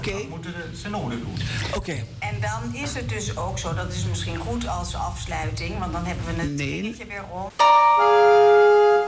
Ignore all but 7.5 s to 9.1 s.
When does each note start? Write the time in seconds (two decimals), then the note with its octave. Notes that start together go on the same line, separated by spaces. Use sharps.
7.59 D5 A#5
7.99 G#4 F5